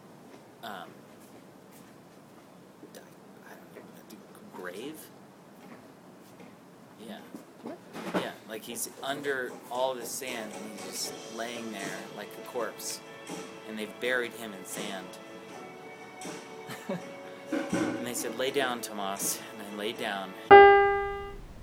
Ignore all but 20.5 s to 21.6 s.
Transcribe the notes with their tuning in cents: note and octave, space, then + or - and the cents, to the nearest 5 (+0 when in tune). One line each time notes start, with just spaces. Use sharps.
G4 +35